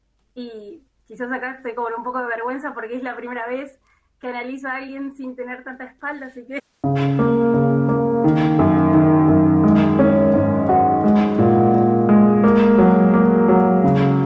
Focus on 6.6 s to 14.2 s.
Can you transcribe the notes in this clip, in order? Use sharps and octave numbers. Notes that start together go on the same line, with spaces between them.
C#3
A#3
C#3
A#3
D#3
F#2
D#3
F#2
G#3
C#4
G#2
F#4
G#3
A#2
A#2
G#3
A#3
F#3
A#3
F#3
C#3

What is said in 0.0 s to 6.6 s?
y quizás acá estoy como un poco de vergüenza porque es la primera vez que analizo a alguien sin tener tanta espalda, así que...